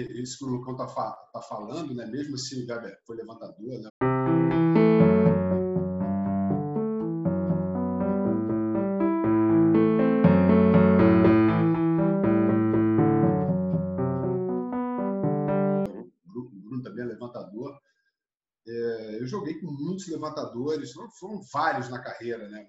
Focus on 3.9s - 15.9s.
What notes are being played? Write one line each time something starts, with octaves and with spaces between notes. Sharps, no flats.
C3
E3
E3
A3
F#2
F#2
F#3
F#2
G2
G2
D3
A3
E3
F#2
F#2
B3
G3
A2
A2
G3
E4
A2
E3
A3
C4
F#2
A3
F#2
A2
A2
E3
E3
G3
A2
A2
A2
D3
F#2
F#2
F#2
C3
F#3
B3
B3
G3
D3
G3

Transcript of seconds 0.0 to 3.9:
isso que o Lucão está tá falando, né? mesmo se o foi levantador, né?